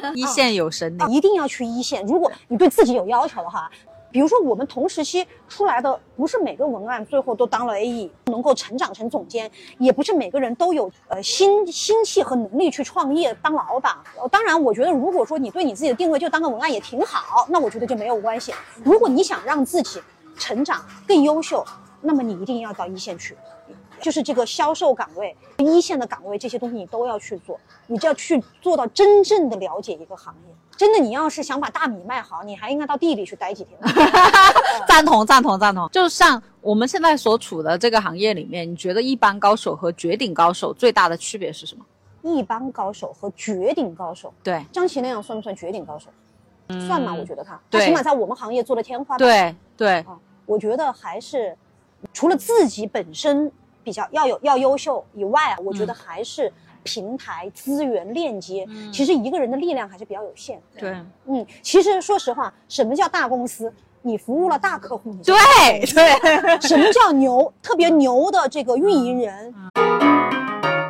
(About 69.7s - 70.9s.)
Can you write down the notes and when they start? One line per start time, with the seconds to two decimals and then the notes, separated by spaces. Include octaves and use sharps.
69.76 F3 B3 G4 G#4 A#4
70.00 B2 G#3 D4 F#4 C5 E5
70.31 C4
70.47 G#3
70.63 D#3 F4 G4 C#5 A#5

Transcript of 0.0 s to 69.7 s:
一线有神灵。一定要去一线。如果你对自己有要求的话，比如说我们同时期出来的，不是每个文案最后都当了 AE，能够成长成总监，也不是每个人都有呃心心气和能力去创业当老板。当然，我觉得如果说你对你自己的定位就当个文案也挺好，那我觉得就没有关系。如果你想让自己成长更优秀，那么你一定要到一线去。就是这个销售岗位、一线的岗位，这些东西你都要去做，你就要去做到真正的了解一个行业。真的，你要是想把大米卖好，你还应该到地里去待几天。赞同赞同赞同，就像我们现在所处的这个行业里面，你觉得一般高手和绝顶高手最大的区别是什么？一般高手和绝顶高手，对张琪那样算不算绝顶高手？算吗？我觉得他，他起码在我们行业做的天花板。对对，啊，我觉得还是除了自己本身比较要有要优秀以外啊，我觉得还是平台资源链接。其实一个人的力量还是比较有限。对嗯，其实说实话，什么叫大公司？你服务了大客户，你就对对，什么叫牛？特别牛的这个运营人，